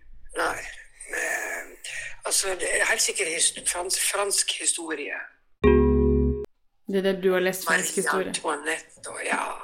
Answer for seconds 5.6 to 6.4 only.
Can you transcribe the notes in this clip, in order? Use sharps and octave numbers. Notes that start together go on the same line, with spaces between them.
C#2 B3 F#4 G#4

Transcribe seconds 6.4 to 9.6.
Det er det du har lest fransk Marie historie? Antoinette og ja.